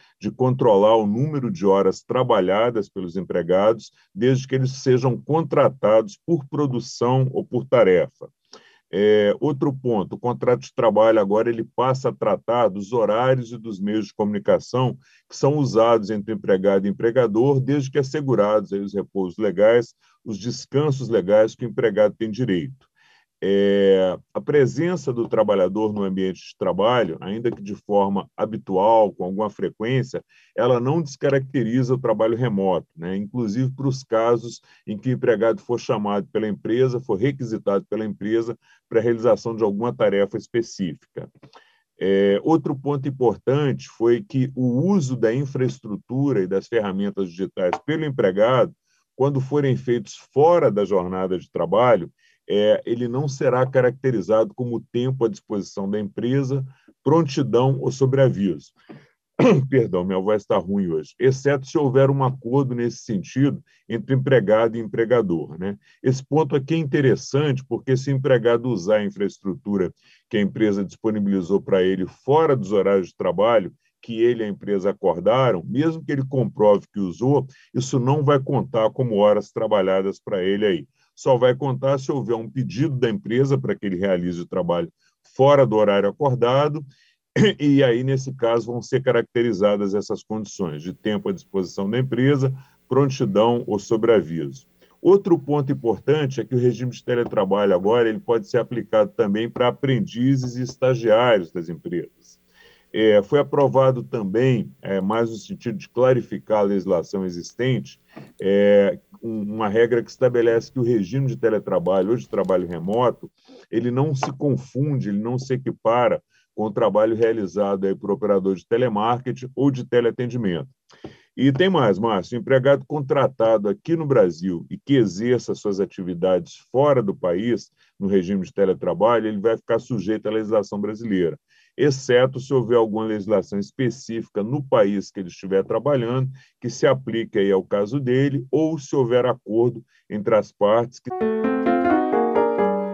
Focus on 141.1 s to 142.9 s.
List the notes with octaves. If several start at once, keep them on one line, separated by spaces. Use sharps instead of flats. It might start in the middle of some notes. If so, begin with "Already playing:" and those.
Already playing: F#4
A3
C4
C4 F4
F4
D#4 F#4
A#3 F#4 G#4
D4 G#4 A#4
G3 G#4 A#4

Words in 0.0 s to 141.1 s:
de controlar o número de horas trabalhadas pelos empregados, desde que eles sejam contratados por produção ou por tarefa. É, outro ponto, o contrato de trabalho agora ele passa a tratar dos horários e dos meios de comunicação que são usados entre empregado e empregador, desde que assegurados aí os repousos legais, os descansos legais que o empregado tem direito. É, a presença do trabalhador no ambiente de trabalho, ainda que de forma habitual, com alguma frequência, ela não descaracteriza o trabalho remoto, né? inclusive para os casos em que o empregado for chamado pela empresa, for requisitado pela empresa para a realização de alguma tarefa específica. É, outro ponto importante foi que o uso da infraestrutura e das ferramentas digitais pelo empregado, quando forem feitos fora da jornada de trabalho, é, ele não será caracterizado como tempo à disposição da empresa, prontidão ou sobreaviso. Perdão, minha voz está ruim hoje, exceto se houver um acordo nesse sentido entre empregado e empregador. Né? Esse ponto aqui é interessante, porque se o empregado usar a infraestrutura que a empresa disponibilizou para ele fora dos horários de trabalho, que ele e a empresa acordaram, mesmo que ele comprove que usou, isso não vai contar como horas trabalhadas para ele aí só vai contar se houver um pedido da empresa para que ele realize o trabalho fora do horário acordado, e aí, nesse caso, vão ser caracterizadas essas condições de tempo à disposição da empresa, prontidão ou sobreaviso. Outro ponto importante é que o regime de teletrabalho agora ele pode ser aplicado também para aprendizes e estagiários das empresas. É, foi aprovado também, é, mais no sentido de clarificar a legislação existente, é, uma regra que estabelece que o regime de teletrabalho ou de trabalho remoto, ele não se confunde, ele não se equipara com o trabalho realizado aí por operador de telemarketing ou de teleatendimento. E tem mais, Márcio, empregado contratado aqui no Brasil e que exerça suas atividades fora do país, no regime de teletrabalho, ele vai ficar sujeito à legislação brasileira exceto se houver alguma legislação específica no país que ele estiver trabalhando, que se aplique aí ao caso dele, ou se houver acordo entre as partes que